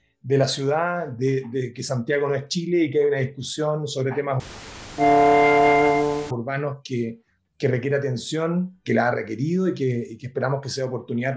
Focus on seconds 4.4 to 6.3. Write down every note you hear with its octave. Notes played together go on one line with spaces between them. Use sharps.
D3 F5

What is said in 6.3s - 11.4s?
urbanos que, que requiere atención, que la ha requerido y que, y que esperamos que sea oportunidad